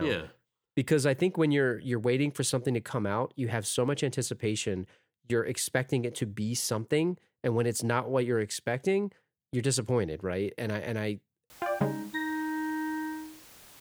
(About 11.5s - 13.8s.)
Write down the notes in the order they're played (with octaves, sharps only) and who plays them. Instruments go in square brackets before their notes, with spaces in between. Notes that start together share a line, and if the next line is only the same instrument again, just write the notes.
[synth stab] F4 D5 [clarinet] G5
[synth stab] C#3 G3 G#3 [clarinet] D#4
[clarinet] D#4 [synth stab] A#6